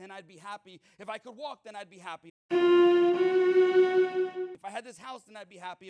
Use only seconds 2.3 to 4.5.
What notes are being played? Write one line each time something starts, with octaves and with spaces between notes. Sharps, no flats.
F4
F#4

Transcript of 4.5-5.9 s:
If I had this house, then I'd be happy.